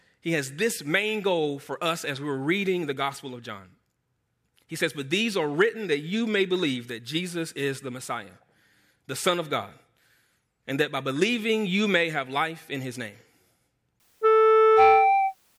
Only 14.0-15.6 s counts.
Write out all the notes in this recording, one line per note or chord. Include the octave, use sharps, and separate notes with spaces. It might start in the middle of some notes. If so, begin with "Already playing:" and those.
A4
G5